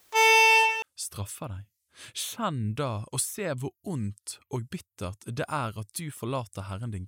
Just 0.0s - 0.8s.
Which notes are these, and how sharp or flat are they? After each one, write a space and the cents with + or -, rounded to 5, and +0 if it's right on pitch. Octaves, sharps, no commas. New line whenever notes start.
A4 +25